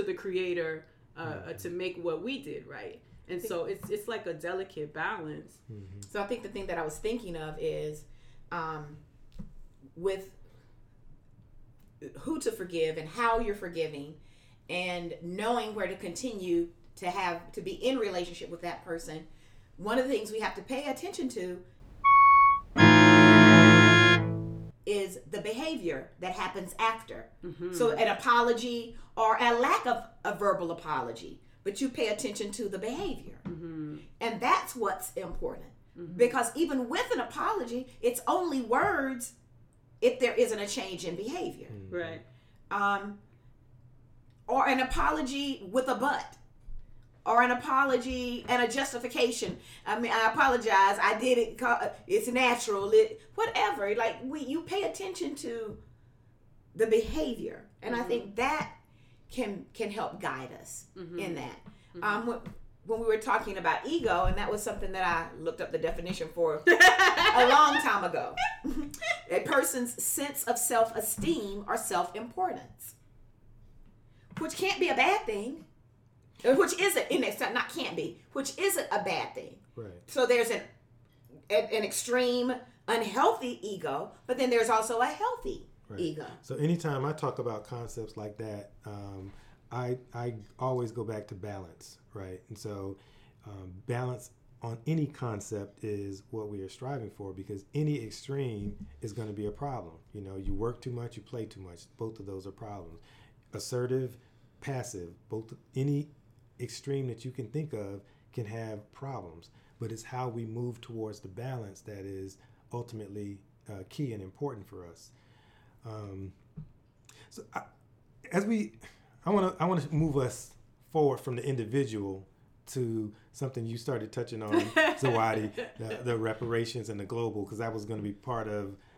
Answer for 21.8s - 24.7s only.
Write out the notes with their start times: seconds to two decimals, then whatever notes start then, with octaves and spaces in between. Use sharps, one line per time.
22.04 C#6
22.78 A2 E3 D#4 F4 G#6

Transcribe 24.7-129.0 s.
is the behavior that happens after. Mm-hmm. So an apology or a lack of a verbal apology, but you pay attention to the behavior. Mm-hmm. And that's what's important. Mm-hmm. Because even with an apology, it's only words if there isn't a change in behavior. right Um, or an apology with a but. Or an apology and a justification. I mean, I apologize. I did it. It's natural. It whatever. Like we, you pay attention to the behavior, and I think mm-hmm. that can can help guide us mm-hmm. in that. Mm-hmm. Um, when, when we were talking about ego, and that was something that I looked up the definition for a long time ago. a person's sense of self esteem or self importance, which can't be a bad thing, which isn't, in it's not, not can't be, which isn't a bad thing. Right. So there's an, an an extreme unhealthy ego, but then there's also a healthy Right. ego. So anytime I talk about concepts like that, um, I I always go back to balance, right? And so um, balance on any concept is what we are striving for because any extreme is going to be a problem. You know, you work too much, you play too much. Both of those are problems. Assertive, passive, both any extreme that you can think of can have problems. But it's how we move towards the balance that is ultimately uh, key and important for us. Um, so I, as we, I want to I want to move us forward from the individual to something you started touching on, Zawadi, the, the reparations and the global, because that was going to be part of